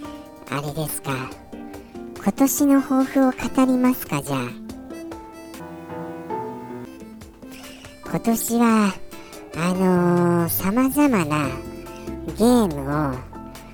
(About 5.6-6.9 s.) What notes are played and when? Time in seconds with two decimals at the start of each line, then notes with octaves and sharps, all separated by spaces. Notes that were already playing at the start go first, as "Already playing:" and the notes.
Already playing: F2 E3 B4
5.89 F2 E3
6.30 C2 B2 A4
6.70 B2